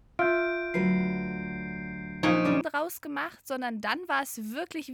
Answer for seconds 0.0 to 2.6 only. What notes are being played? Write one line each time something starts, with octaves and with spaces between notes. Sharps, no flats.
F4 E5 F5 G6 D7
D2 F#3 B4 C7
A#2 F3 D#4 C#6 G#6 D7
C#3 C#4 D4 D6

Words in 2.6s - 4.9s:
draus gemacht, sondern dann war es wirklich